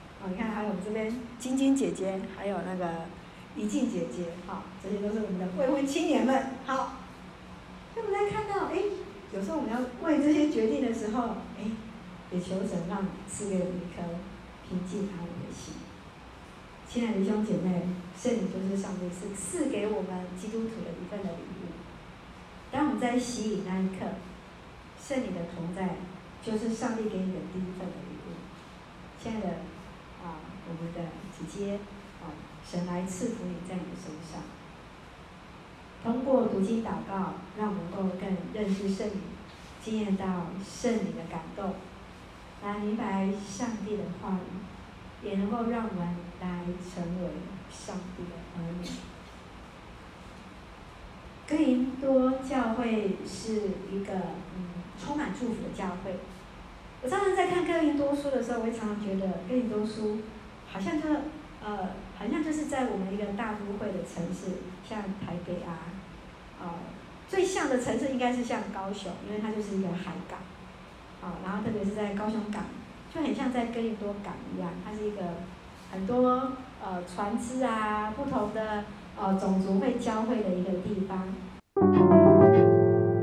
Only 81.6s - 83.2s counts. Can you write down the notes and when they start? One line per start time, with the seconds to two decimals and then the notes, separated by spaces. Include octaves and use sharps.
81.76 G4
81.81 G2 F#4
81.96 D#3 F#3 F4
82.11 G2 E4
82.25 D#3 F#3 G4
82.41 A2 G4
82.56 F3 A3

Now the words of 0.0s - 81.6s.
哦，你看还有我们这边晶晶姐姐，还有那个怡静姐姐，好，这些都是我们的未婚青年们。好，那我们来看到，哎，有时候我们要为这些决定的时候，哎，也求神让赐给我们一颗平静安稳的心。亲爱的弟兄姐妹，圣灵就是上帝是赐给我们基督徒的一份的礼物。当我们在洗礼那一刻，圣灵的同在，就是上帝给你的第一份的礼物。亲爱的啊，我们的姐姐啊，神来赐福你在你的身上。通过读经祷告，让我们能够更认识圣灵，经验到圣灵的感动，来明白上帝的话语，也能够让我们来成为上帝的儿女。哥林多教会是一个嗯充满祝福的教会。我常常在看哥林多书的时候，我会常常觉得哥林多书好像就呃好像就是在我们一个大都会的城市，像台北啊，呃最像的城市应该是像高雄，因为它就是一个海港，啊、然后特别是在高雄港，就很像在哥林多港一样，它是一个很多呃船只啊，不同的。呃，种族会交汇的一个地方，